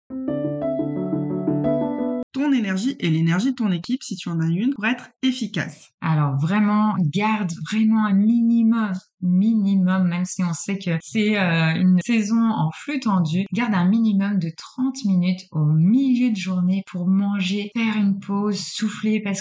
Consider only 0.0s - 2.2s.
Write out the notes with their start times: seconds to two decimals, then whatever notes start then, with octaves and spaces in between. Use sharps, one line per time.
0.10 C4
0.28 D3 D5
0.44 D3
0.61 C4 E5
0.79 D3
0.96 F#3
1.13 D3
1.30 F#3
1.47 D3
1.64 B3 E5
1.81 D4
1.98 B3